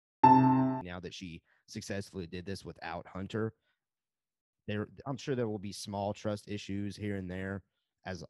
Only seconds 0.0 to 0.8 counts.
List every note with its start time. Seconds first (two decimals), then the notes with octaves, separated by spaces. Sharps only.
0.23 C3 A5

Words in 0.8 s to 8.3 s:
now that she successfully did this without Hunter. There, I'm sure there will be small trust issues here and there, as